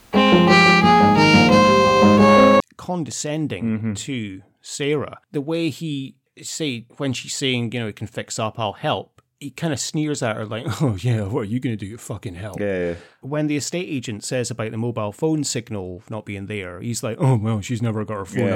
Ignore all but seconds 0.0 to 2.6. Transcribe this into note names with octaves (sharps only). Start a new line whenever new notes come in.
G#3 C4
F3
F3 G4
F3
A#1 G#4
G#2
D#3 A#4
A#1
G#2 C5
G3
G4
G#2
G#3 C#5
C4